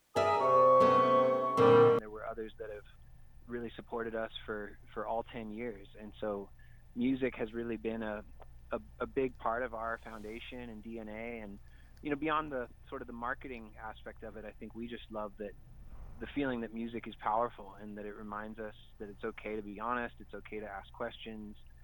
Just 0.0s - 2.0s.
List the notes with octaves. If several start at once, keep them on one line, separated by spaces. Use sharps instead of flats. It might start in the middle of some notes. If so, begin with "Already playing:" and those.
G#4 A#4 D5 E5 D#6
C3 C#6
A3 B3 C#4
A#2 D3 D#3 G3 C4